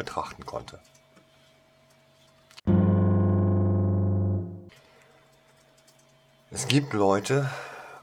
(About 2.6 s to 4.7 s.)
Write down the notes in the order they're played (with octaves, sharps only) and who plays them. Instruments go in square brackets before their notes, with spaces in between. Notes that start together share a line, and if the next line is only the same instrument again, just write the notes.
[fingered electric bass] G2 F3